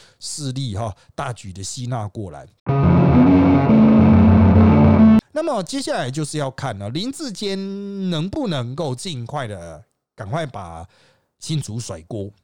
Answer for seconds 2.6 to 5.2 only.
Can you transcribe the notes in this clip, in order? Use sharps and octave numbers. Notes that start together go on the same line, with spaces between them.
C#3
F2
C#3
F2 B3
F#2 C#4
C#3
C#3
C#3 A3
C#3
F#2
F#2
F#2
F#2
F#2 A3
D3
F#2
A3